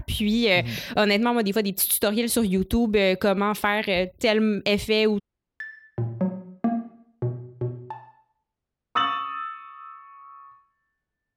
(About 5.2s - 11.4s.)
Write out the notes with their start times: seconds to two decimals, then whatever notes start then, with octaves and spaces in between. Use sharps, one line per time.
5.60 A6
5.98 A#2
6.21 F#3
6.64 A#3
7.22 B2
7.61 B2
7.90 A5
8.95 C#6 D#6 E6 A6 F#7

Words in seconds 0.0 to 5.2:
Puis, mm-hmm. honnêtement, moi, des fois, des petits tutoriels sur YouTube, comment faire euh, tel effet ou